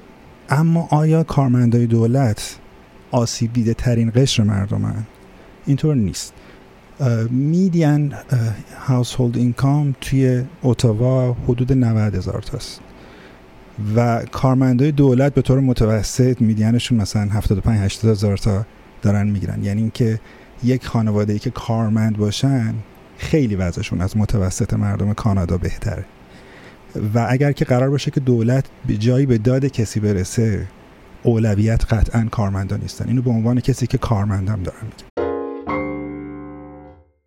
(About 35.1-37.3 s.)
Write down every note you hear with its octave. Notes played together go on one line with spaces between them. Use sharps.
C#4 F4 G#4 A#4 B4 D5
D2 G3 C5 C#6 C7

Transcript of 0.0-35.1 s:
اما آیا کارمندای دولت آسیب دیده ترین قشر مردمن؟ اینطور نیست. میدین هاوسهولد اینکام توی اتاوا حدود 90 هزار تاست. و کارمندای دولت به طور متوسط میدینشون مثلا 75 80 هزار تا دارن می‌گیرن. یعنی اینکه یک خانواده ای که کارمند باشن خیلی وضعشون از متوسط مردم کانادا بهتره. و اگر که قرار باشه که دولت به جایی به داد کسی برسه اولویت قطعا کارمندان نیستن. اینو به عنوان کسی که کارمندم دارم